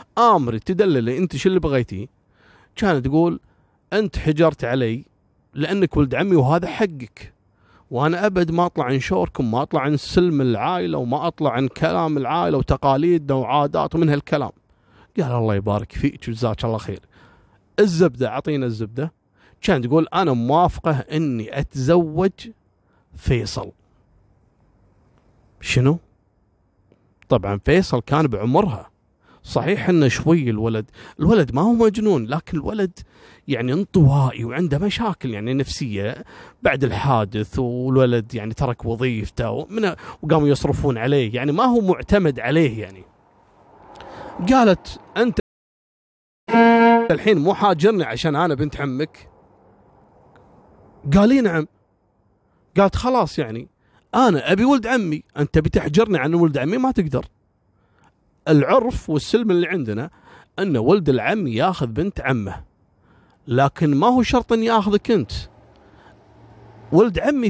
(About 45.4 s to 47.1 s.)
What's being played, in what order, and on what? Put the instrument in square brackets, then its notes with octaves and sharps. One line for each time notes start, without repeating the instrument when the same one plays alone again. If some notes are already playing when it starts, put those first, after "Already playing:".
[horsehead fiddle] A#3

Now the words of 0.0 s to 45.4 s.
آمري تدللي أنت شو اللي بغيتيه كانت تقول أنت حجرت علي لأنك ولد عمي وهذا حقك وأنا أبد ما أطلع عن شوركم ما أطلع عن سلم العائلة وما أطلع عن كلام العائلة وتقاليدنا وعادات ومن هالكلام. قال الله يبارك فيك وجزاك الله خير. الزبدة أعطينا الزبدة. كانت تقول أنا موافقة إني أتزوج فيصل. شنو؟ طبعا فيصل كان بعمرها. صحيح إنه شوي الولد الولد ما هو مجنون لكن الولد يعني انطوائي وعنده مشاكل يعني نفسية بعد الحادث والولد يعني ترك وظيفته ومن وقاموا يصرفون عليه يعني ما هو معتمد عليه يعني. قالت أنت